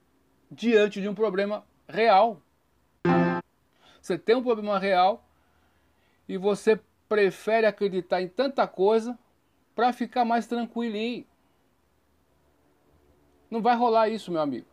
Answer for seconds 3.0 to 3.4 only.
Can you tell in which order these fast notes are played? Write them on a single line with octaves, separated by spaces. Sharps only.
F3 C4 E4